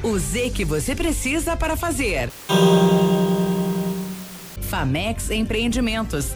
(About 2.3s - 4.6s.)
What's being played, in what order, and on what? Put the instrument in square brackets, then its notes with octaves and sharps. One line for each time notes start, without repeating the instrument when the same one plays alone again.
[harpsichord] B1 D#3 F3 G3